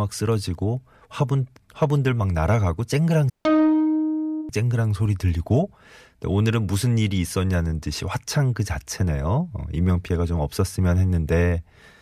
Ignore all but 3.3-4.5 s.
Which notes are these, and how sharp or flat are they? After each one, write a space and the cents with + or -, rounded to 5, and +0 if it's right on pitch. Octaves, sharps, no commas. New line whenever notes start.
D#4 +0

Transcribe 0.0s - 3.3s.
막 쓰러지고 화분 화분들 막 날아가고 쨍그랑